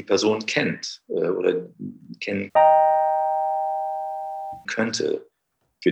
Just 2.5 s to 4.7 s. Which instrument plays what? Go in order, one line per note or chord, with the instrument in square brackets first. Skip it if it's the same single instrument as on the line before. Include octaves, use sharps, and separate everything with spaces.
[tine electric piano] D#5 G5 A#5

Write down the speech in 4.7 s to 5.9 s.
könnte, für